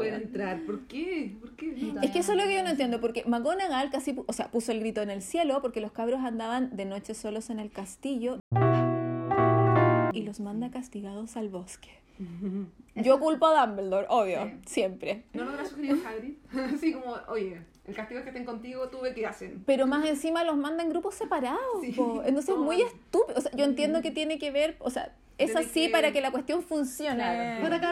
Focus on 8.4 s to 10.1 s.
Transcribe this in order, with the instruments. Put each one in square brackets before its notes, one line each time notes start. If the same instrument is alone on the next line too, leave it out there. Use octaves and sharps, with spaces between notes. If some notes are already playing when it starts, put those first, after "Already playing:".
[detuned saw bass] A#2 [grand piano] G4
[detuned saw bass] B2 [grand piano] E4 F#4
[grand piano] G4
[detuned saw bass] A#2 [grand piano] E4 F#4
[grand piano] G4
F#4
D#4 F4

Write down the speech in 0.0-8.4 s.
pueden entrar. ¿Por qué? ¿Por qué? No. Es que eso es lo que yo no entiendo, porque McGonagall casi, o sea, puso el grito en el cielo porque los cabros andaban de noche solos en el castillo